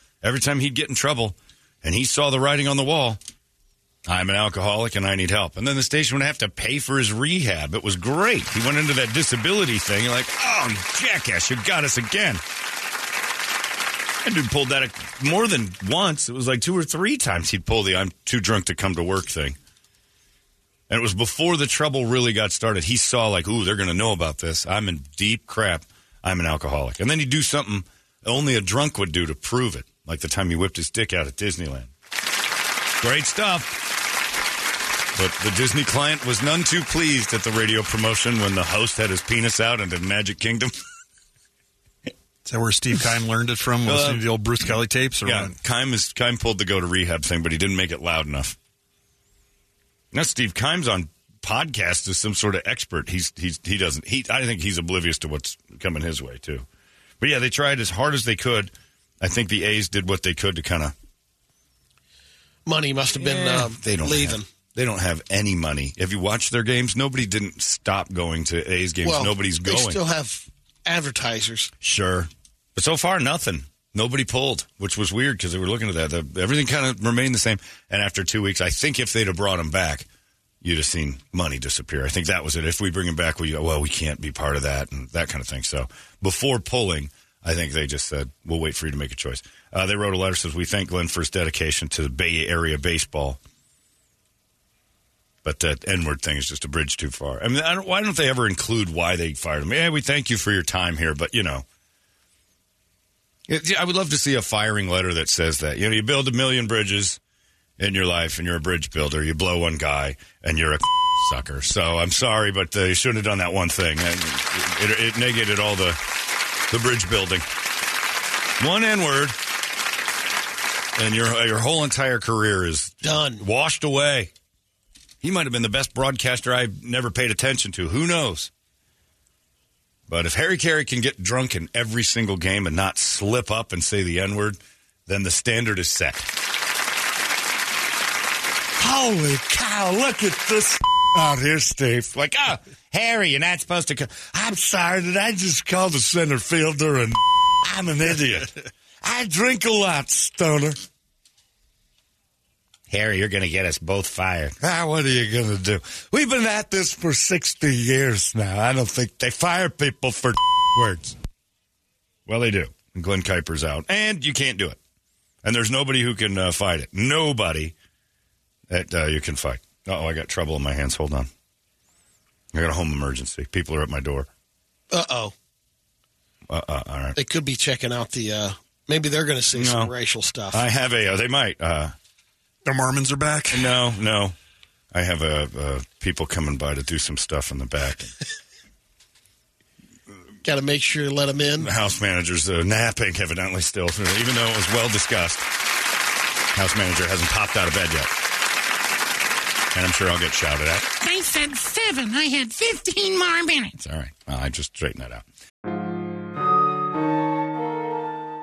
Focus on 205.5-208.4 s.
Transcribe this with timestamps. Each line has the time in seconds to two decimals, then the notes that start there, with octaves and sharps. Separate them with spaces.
205.64 G#2 F3 F4
206.36 D3 F#3 D#6
206.94 D#3 D#4 C#5 A5
207.56 A#3 A4
207.95 A5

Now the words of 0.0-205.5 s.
Every time he'd get in trouble and he saw the writing on the wall, I'm an alcoholic and I need help. And then the station would have to pay for his rehab. It was great. He went into that disability thing. You're like, oh, jackass, you got us again. That dude pulled that more than once. It was like two or three times he'd pull the I'm too drunk to come to work thing. And it was before the trouble really got started. He saw, like, ooh, they're going to know about this. I'm in deep crap. I'm an alcoholic. And then he'd do something only a drunk would do to prove it, like the time he whipped his dick out at Disneyland. Great stuff. But the Disney client was none too pleased at the radio promotion when the host had his penis out into Magic Kingdom. Is that where Steve Kime learned it from? Uh, Listening to the old Bruce Kelly tapes? Or yeah, what? Kime is Kime pulled the go to rehab thing, but he didn't make it loud enough. Now Steve Kime's on podcast as some sort of expert. He's he's he doesn't. He I think he's oblivious to what's coming his way too. But yeah, they tried as hard as they could. I think the A's did what they could to kind of. Money must have been Yeah, um, they don't leaving. Have, they don't have any money. Have you watched their games? Nobody didn't stop going to A's games. well, Nobody's going. they still have advertisers. Sure. But so far, nothing. Nobody pulled, which was weird because they were looking at that. The, everything kind of remained the same. And after two weeks, I think if they'd have brought him back, you'd have seen money disappear. I think that was it. If we bring him back, we well, we can't be part of that and that kind of thing. So before pulling, I think they just said, we'll wait for you to make a choice. Uh, they wrote a letter says, we thank Glen for his dedication to the Bay Area baseball. But that N word thing is just a bridge too far. I mean, I don't, why don't they ever include why they fired him? Yeah, we thank you for your time here, but you know, it, I would love to see a firing letter that says that. You know, you build a million bridges in your life, and you're a bridge builder. You blow one guy, and you're a sucker. So I'm sorry, but uh, you shouldn't have done that one thing. And it, it negated all the the bridge building. One N word, and your your whole entire career is done, washed away. He might have been the best broadcaster I've never paid attention to. Who knows? But if Harry Caray can get drunk in every single game and not slip up and say the N word, then the standard is set. Holy cow, look at this out here, Steve. Like, ah, Harry, you're not supposed to come. I'm sorry, did I just call the center fielder and I'm an idiot? I drink a lot, stoner. Harry, you're going to get us both fired. Ah, what are you going to do? We've been at this for 60 years now. I don't think they fire people for words. Well, they do. And Glen Kuiper's out. And you can't do it. And there's nobody who can uh, fight it. Nobody that uh, you can fight. Oh, I got trouble in my hands. Hold on. I got a home emergency. People are at my door. Uh oh. Uh, uh, all right. They could be checking out the. uh Maybe they're going to see some racial stuff. I have a. Uh, they might. Uh, the Mormons are back. No, no. I have uh, uh, people coming by to do some stuff in the back. Got to make sure to let them in. The house manager's uh, napping, evidently, still, even though it was well discussed. House manager hasn't popped out of bed yet. And I'm sure I'll get shouted at. I said seven. I had 15 more minutes. All right. Well, I just straightened that out.